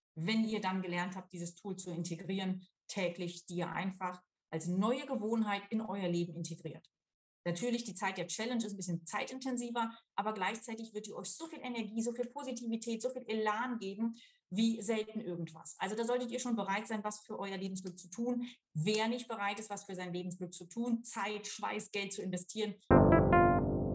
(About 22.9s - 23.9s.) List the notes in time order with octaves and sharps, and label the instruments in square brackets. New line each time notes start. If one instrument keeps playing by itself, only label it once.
[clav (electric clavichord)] G1 F2 C3 C4
E4
F4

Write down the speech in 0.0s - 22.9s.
wenn ihr dann gelernt habt, dieses Tool zu integrieren, täglich, die ihr einfach als neue Gewohnheit in euer Leben integriert. Natürlich, die Zeit der Challenge ist ein bisschen zeitintensiver, aber gleichzeitig wird die euch so viel Energie, so viel Positivität, so viel Elan geben, wie selten irgendwas. Also da solltet ihr schon bereit sein, was für euer Lebensglück zu tun. Wer nicht bereit ist, was für sein Lebensglück zu tun, Zeit, Schweiß, Geld zu investieren,